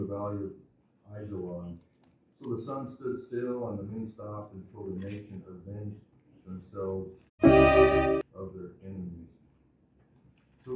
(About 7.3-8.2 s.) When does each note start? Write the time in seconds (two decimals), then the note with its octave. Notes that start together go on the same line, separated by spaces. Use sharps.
7.44 C#2 C#4 E4 G4 D5 D#5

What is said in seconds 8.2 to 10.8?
of their enemies. So